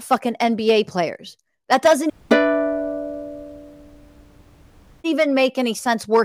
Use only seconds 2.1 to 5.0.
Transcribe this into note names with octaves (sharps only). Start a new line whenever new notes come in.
D4 B4 D5 E5